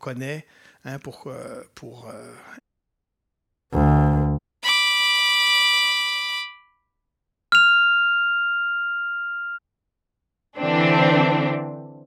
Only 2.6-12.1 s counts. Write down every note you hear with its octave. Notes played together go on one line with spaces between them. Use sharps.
D2
B5 D6
F6 F7
D3 E3 C4 D4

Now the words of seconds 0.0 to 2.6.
connaît hein, pour, euh, pour euh,